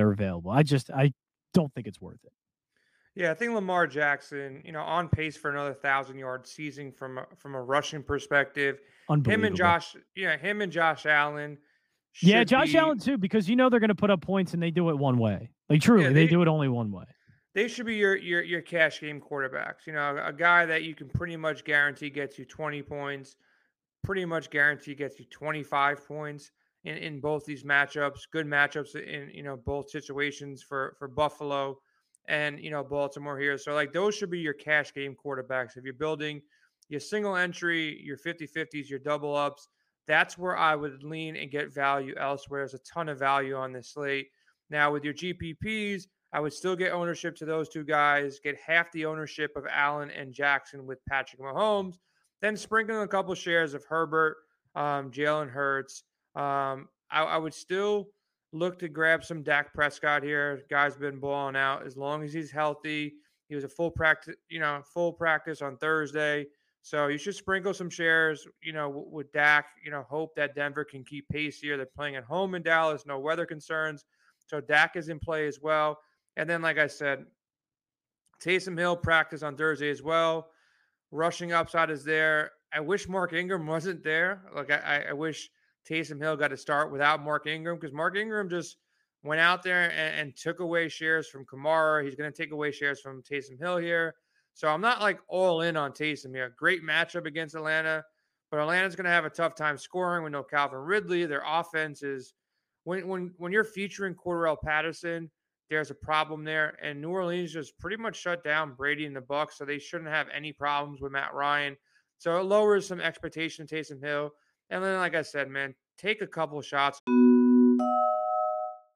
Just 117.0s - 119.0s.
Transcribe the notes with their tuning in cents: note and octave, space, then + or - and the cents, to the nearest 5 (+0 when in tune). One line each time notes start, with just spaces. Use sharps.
B3 +0 F#4 +0
D#5 +0 F#5 -10 E6 -40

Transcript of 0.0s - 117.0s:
are available. I just I don't think it's worth it. Yeah, I think Lamar Jackson, you know, on pace for another thousand yard season from a, from a rushing perspective. Him and Josh, yeah, him and Josh Allen. Yeah, Josh be- Allen too, because you know they're going to put up points and they do it one way. Like truly, Yeah, they, they- do it only one way. They should be your your your cash game quarterbacks. You know, a guy that you can pretty much guarantee gets you 20 points, pretty much guarantee gets you 25 points in, in both these matchups. Good matchups in you know both situations for for Buffalo and you know Baltimore here. So like those should be your cash game quarterbacks. If you're building your single entry, your 50-50s, your double ups, that's where I would lean and get value elsewhere. There's a ton of value on this slate. Now with your GPPs, I would still get ownership to those two guys, get half the ownership of Allen and Jackson with Patrick Mahomes, then sprinkle a couple shares of Herbert, um, Jalen Hurts. Um, I, I would still look to grab some Dak Prescott here. Guy's been balling out as long as he's healthy. He was a full practice, you know, full practice on Thursday. So you should sprinkle some shares, you know, with Dak. You know, hope that Denver can keep pace here. They're playing at home in Dallas, no weather concerns. So Dak is in play as well. And then, like I said, Taysom Hill practice on Thursday as well. Rushing upside is there. I wish Mark Ingram wasn't there. Like I- I wish Taysom Hill got to start without Mark Ingram because Mark Ingram just went out there and, and took away shares from Kamara. He's going to take away shares from Taysom Hill here. So I'm not like all in on Taysom here. Great matchup against Atlanta, but Atlanta's going to have a tough time scoring with no Calvin Ridley. Their offense is when when when you're featuring Cordarrelle Patterson, there's a problem there. And New Orleans just pretty much shut down Brady and the Bucks, so they shouldn't have any problems with Matt Ryan. So it lowers some expectation to Taysom Hill. And then, like I said, man, take a couple shots